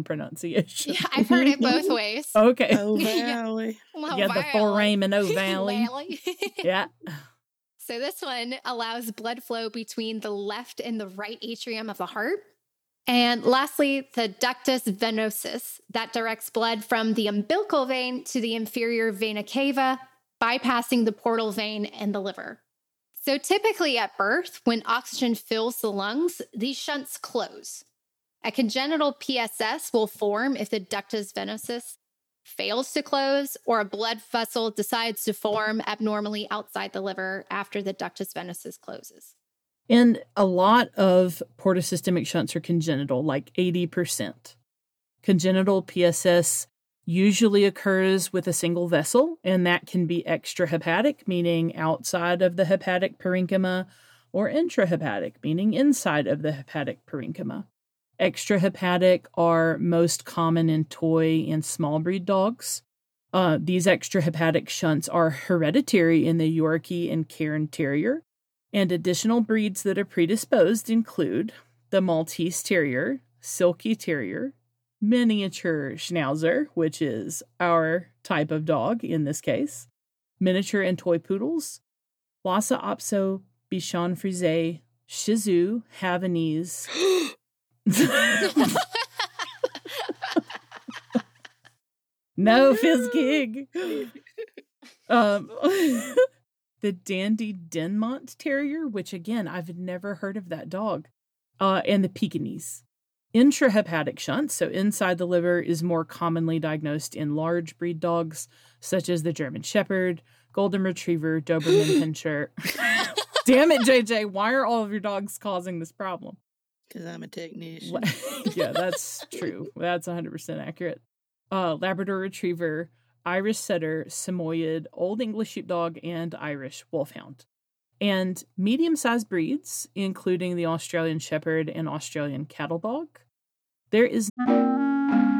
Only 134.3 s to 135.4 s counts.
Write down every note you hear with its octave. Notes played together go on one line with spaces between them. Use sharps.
B3
A#3 C4 D4 F4 A#4 D5
C#4
G#3 B3 D4